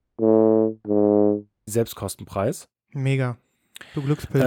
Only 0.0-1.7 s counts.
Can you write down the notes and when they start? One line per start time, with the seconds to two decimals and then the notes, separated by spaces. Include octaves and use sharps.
0.20 A2
0.87 G#2